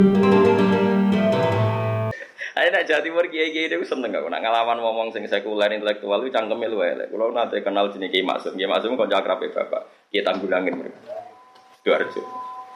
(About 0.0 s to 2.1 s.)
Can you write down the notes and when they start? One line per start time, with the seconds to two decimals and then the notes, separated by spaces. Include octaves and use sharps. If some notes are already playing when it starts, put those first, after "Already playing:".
Already playing: G3
0.15 A#3
0.23 C4
0.32 A#3 D4
0.45 A#3 D4
0.58 G3 A#3
0.72 G3 A#3
1.12 F3 A3
1.32 C3 E3
1.43 A#2
1.52 A2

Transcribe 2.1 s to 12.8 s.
Ayo nak Jawa Timur kiai kiai itu seneng gak? Nak ngalaman ngomong sing sekuler intelektual itu cangkemnya lu elek. Kalau nanti kenal sini kiai maksum, kiai maksum jakrap ya bapak. Kiai tanggulangin mereka. Dua ratus.